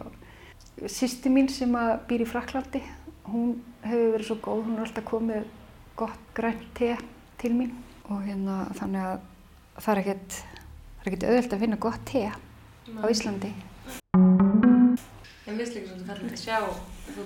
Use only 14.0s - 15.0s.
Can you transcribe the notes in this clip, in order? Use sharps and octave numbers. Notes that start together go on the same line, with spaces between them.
F#3
G3
A3
B3